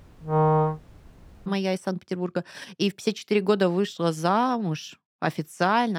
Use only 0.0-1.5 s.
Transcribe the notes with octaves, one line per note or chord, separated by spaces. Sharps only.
D#3